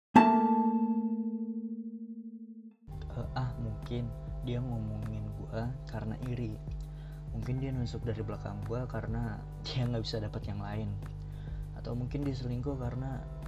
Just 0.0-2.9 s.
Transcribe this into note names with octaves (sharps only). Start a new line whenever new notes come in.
A3 A#3 A5